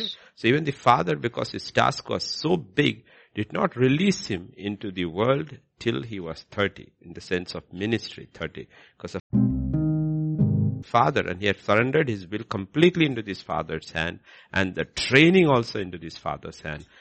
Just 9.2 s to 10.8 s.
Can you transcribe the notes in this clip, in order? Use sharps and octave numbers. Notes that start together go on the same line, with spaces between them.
B2 G#3 A#3 C4
C2
D#3
G#2 C3 D#3 G#3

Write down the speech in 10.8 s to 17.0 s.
father, and he had surrendered his will completely into his father's hand, and the training also into his father's hand.